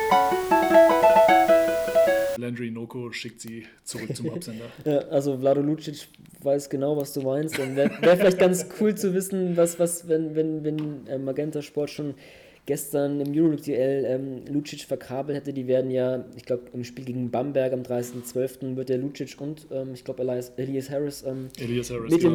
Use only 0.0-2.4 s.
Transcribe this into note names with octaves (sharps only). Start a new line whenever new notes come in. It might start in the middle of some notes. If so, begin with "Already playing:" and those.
Already playing: A4
C#4 F#5 B5
F#4
E4 A5
F#5
E4 E5 A5
B4 F#5 B5
E5 A5
B4
E5 A5
E4 C#5 F#5
E4 B4 E5
B4
B4
E5
E4 C#5 F#5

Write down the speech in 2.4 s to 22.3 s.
Landry Noko schickt sie zurück zum Absender. ja, also Vlado Lucic weiß genau, was du meinst. Wäre wär vielleicht ganz cool zu wissen, was, was wenn, wenn, wenn äh, Magenta Sport schon gestern im Euroleague-Duell ähm, Lucic verkabelt hätte. Die werden ja, ich glaube, im Spiel gegen Bamberg am 30.12. wird der Lucic und ähm, ich glaube Elias, Elias Harris, ähm, Elias Harris mit genau.